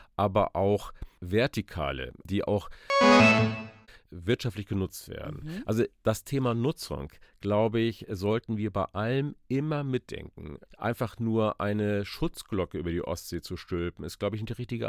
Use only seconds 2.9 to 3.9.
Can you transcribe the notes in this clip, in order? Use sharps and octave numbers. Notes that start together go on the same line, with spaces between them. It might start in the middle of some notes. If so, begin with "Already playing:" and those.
Already playing: C#5
G#3 B3
D#5
A2 E5